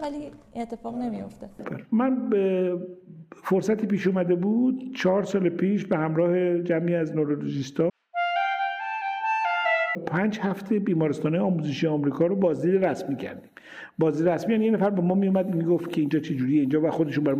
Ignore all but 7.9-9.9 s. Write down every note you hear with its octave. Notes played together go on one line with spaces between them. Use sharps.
F5
G5
G5
A5
G5
A5
F5
E5